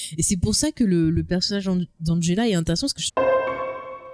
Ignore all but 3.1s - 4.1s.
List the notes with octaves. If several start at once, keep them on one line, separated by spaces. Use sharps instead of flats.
C5
C#6